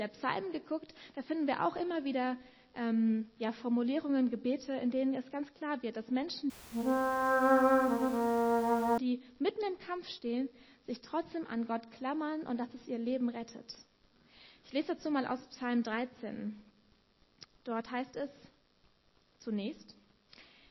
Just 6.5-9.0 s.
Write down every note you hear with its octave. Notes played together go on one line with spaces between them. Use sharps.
A#3
C4
A#3
C4
A#3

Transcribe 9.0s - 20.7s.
die mitten im Kampf stehen, sich trotzdem an Gott klammern und dass es ihr Leben rettet. Ich lese dazu mal aus Psalm 13. Dort heißt es zunächst,